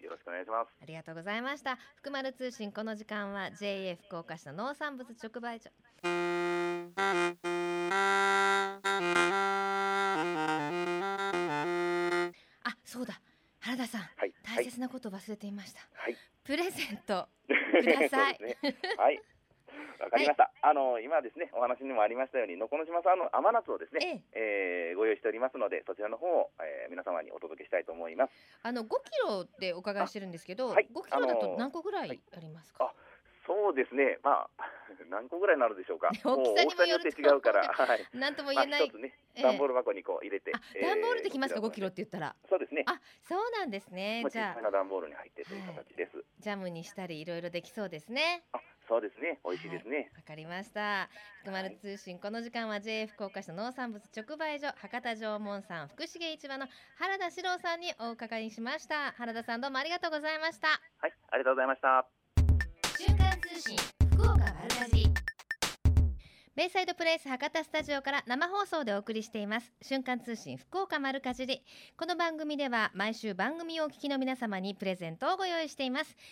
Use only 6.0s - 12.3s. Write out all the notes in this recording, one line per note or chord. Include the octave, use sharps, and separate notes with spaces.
F3
G3
F3
F3
G3
G3
F3
F3
G3
D#3
F3
D#3
D#3
D3
F3
F3
G3
G3
F3
D3
F3
F3